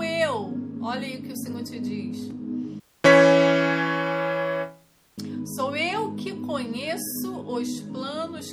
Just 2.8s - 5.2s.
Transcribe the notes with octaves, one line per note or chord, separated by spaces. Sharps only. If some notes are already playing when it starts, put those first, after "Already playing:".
E3 C#4 C#5 B6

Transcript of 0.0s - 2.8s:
eu, olha aí o que o Senhor te diz